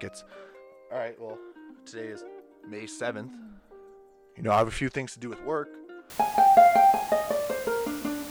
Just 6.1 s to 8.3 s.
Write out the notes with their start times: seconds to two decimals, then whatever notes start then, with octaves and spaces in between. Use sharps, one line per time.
6.19 G#5
6.38 G5
6.57 F5
6.75 G5
6.94 G#5
7.12 D#5
7.30 D5
7.50 C5
7.67 A#4
7.86 D4
8.05 D4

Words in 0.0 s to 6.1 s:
It's all right. Well, today is May seventh. You know, I have a few things to do with work,